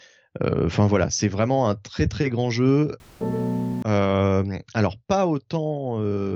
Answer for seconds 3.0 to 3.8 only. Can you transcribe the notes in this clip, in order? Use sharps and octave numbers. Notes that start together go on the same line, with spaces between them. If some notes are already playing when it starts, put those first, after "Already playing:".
B2 F#3 A3 A4